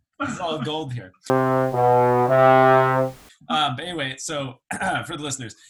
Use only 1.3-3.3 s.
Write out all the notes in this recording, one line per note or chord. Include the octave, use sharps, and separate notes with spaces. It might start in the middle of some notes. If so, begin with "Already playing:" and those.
Already playing: C3
B2
C3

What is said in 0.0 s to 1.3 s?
this is all gold here.